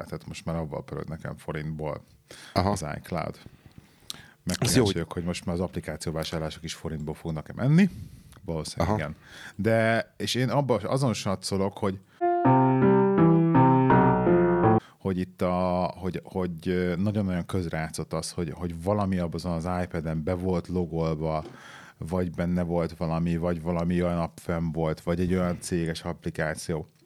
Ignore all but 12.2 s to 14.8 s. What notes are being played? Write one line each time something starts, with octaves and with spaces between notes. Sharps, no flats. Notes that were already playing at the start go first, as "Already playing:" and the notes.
Already playing: F4
C3
G3
E3
C3
B1
F3
A2